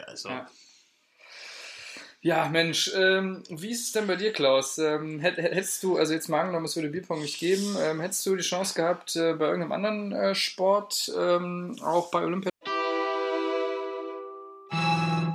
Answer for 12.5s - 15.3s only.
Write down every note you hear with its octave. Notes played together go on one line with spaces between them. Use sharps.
E4 G4 B4
E3 F#3 G#5 E6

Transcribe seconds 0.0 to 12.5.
Also. Ja. Ja, Mensch, ähm, wie ist es denn bei dir, Klaus? Ähm, hätt- hätt- hättest du, also jetzt mal angenommen, es würde Bierpong nicht geben, ähm, hättest du die Chance gehabt, äh, bei irgendeinem anderen äh, Sport ähm, auch bei Olympia